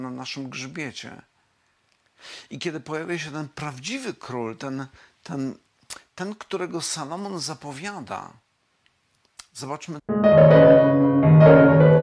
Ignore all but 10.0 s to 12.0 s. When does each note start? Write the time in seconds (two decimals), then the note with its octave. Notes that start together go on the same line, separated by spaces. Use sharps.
10.09 G#3
10.24 D#5
10.31 D#2
10.37 C#5
10.50 C#3 B4 D#5
10.77 C#3
11.00 C#3
11.23 D#2
11.40 D#5
11.46 C#3 A#4 C#5
11.68 D#2
11.80 B4